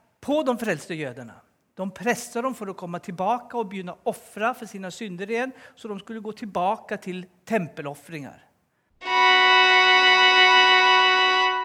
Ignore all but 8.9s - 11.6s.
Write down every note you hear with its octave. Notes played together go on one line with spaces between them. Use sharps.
F#4 B5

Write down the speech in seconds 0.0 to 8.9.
på de frelste jødene. De presset dem for å komme tilbake og begynne å ofre for sine synder igjen, så de skulle gå tilbake til tempelofringer.